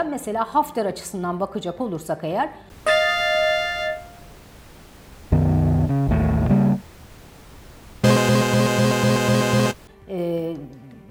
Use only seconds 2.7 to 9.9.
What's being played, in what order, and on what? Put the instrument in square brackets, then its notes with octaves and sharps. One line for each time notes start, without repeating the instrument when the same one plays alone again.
[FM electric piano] D#5 A6 [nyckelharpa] F5
[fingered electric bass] C2 F#2 D#3 B3
C#3
A1 D#2 A2
C#3 G3 A#3
[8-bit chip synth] B2 G#3 C5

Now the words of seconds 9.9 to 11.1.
e,